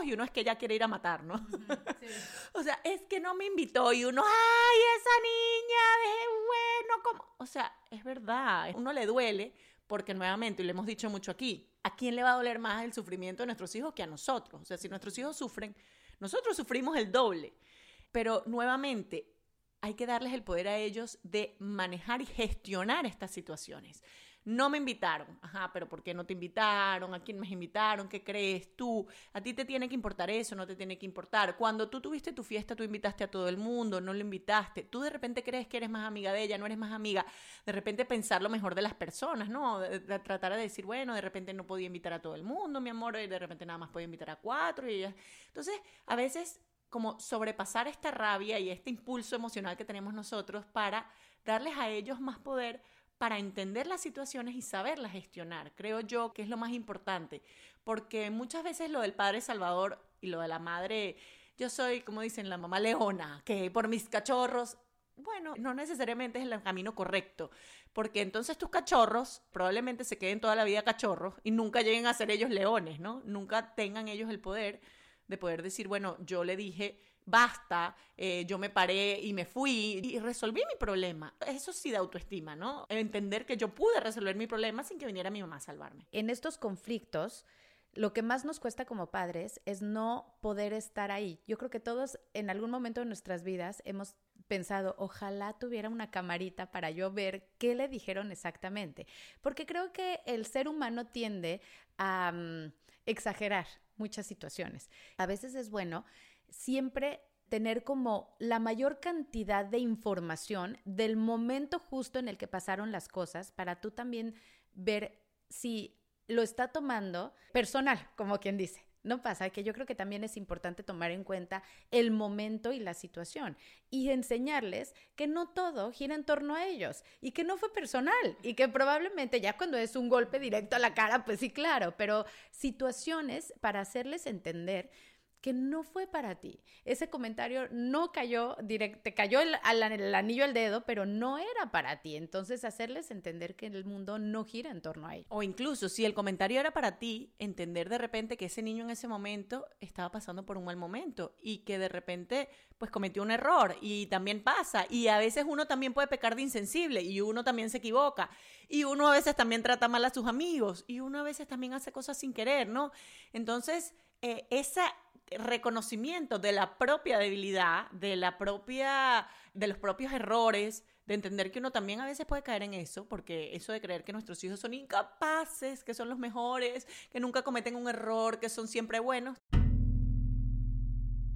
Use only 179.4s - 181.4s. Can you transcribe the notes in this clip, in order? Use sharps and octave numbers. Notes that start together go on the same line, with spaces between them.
E1 A2